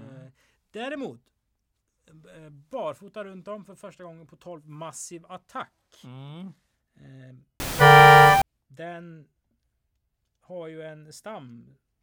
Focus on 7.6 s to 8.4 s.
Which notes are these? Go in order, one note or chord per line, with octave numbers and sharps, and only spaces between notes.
D3 A#4 D5 G5 B5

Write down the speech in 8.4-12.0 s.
den har ju en stam